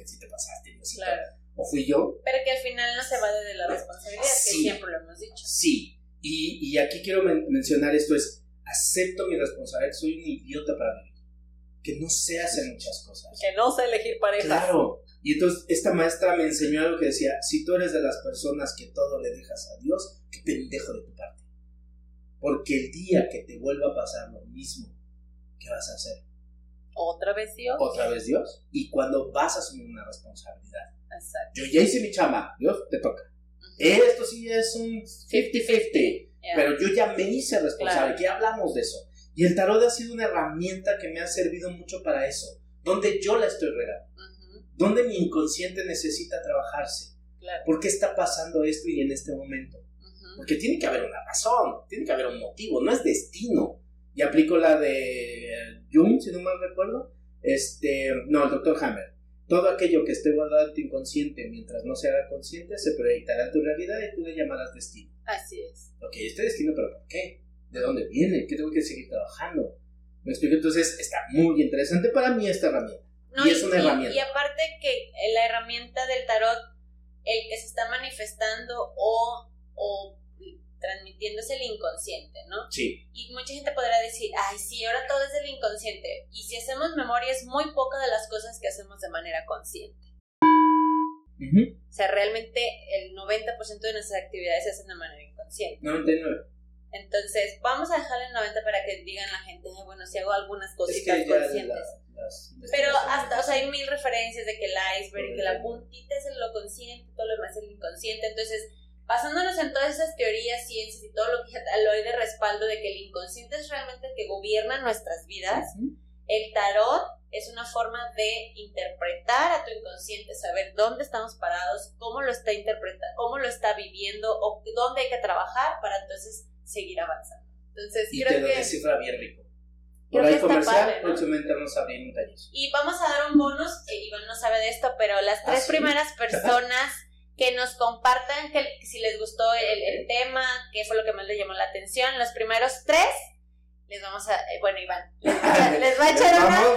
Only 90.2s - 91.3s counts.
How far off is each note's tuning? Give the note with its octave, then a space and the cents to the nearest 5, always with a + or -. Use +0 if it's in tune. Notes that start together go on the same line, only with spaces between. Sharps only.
D#4 +0 B5 +0